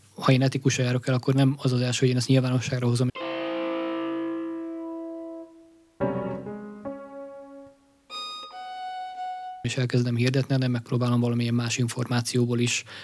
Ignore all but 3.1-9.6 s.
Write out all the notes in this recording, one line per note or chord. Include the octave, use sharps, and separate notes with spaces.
E4 C5
F1 B1 F#3 G3 C#4
G#3
C#4
D#6
F#5
F#5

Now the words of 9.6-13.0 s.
és elkezdem hirdetni, hanem megpróbálom valamilyen más információból is